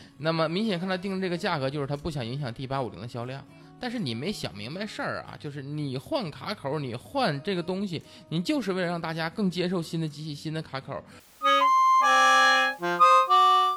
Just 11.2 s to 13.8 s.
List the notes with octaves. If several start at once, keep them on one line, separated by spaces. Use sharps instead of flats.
C#4 D#6
C6
C4 D5 G#5
F3
C5 D#6
F#4 D6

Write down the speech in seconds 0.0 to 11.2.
那么明显看他定这个价格，就是他不想影响 D 八五零的销量。但是你没想明白事儿啊，就是你换卡口，你换这个东西，你就是为了让大家更接受新的机器、新的卡口，